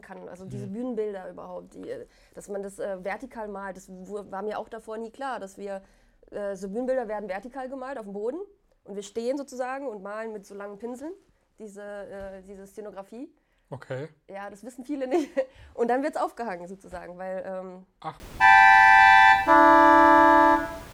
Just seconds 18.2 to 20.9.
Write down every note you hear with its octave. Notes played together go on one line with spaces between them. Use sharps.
G5 A5 B5
D4 E4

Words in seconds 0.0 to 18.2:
kann. Also diese Bühnenbilder überhaupt, die, dass man das äh, vertikal malt, das war mir auch davor nie klar, dass wir, äh, so Bühnenbilder werden vertikal gemalt auf dem Boden Und wir stehen sozusagen und malen mit so langen Pinseln diese, äh, diese Szenografie. Okay. Ja, das wissen viele nicht. Und dann wird es aufgehangen sozusagen, weil ähm, Ach